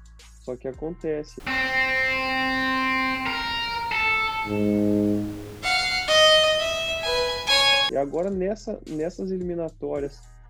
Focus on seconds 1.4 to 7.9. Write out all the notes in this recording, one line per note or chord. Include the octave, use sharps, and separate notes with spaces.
C4
A#4
A4
G#2
F5 F#5
D#5
E5
B4 G#5
C#5 G#5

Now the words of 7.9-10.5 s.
E agora nessa, nessas eliminatórias